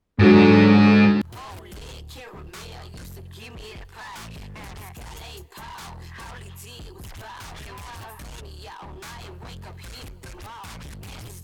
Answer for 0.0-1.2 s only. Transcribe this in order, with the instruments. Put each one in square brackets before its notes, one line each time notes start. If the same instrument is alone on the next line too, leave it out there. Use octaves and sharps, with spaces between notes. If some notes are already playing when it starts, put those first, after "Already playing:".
[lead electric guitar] G#2 G#3 [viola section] D3 F#3